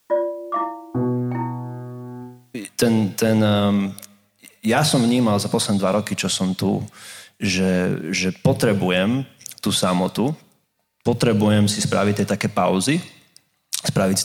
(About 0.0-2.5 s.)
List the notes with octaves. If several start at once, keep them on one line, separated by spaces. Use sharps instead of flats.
F4 D5
E4 F5 D6
B2
E4 G5